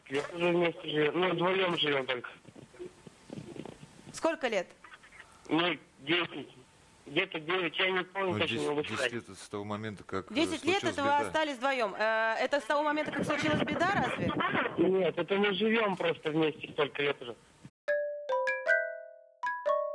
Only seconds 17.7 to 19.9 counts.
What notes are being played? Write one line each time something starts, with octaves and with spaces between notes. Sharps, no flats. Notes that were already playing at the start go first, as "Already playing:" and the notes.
D5 G#6
C5 B5
G#6 D7
D#5 E5 F#6 G6 B6
B5 G#6
D5 D#5 C#6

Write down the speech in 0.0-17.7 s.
вместе живем. Ну, вдвоем живем только. Сколько лет? Ну, 10. Где-то 9, я не помню, Ну, точно не 10, могу 10 сказать. лет это с того момента, как э, 10 лет случилась это вы беда. остались вдвоем. Э, Это с того момента, как случилась беда, разве? Нет, это мы живем просто вместе столько лет уже.